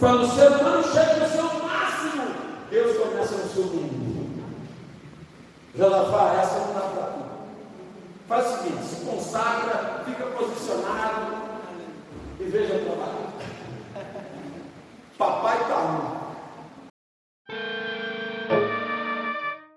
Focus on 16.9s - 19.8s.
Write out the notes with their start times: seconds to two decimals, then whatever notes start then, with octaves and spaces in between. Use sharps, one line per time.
17.50 A#3 A4 G5
18.50 A2 F3 G#3 D#4 D5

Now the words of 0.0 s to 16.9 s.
Quando o ser humano chega no seu máximo, Deus começa no seu mínimo. Josafá, essa não dá para tu. Faz o seguinte, se consagra, fica posicionado e veja o trabalho. Papai está um.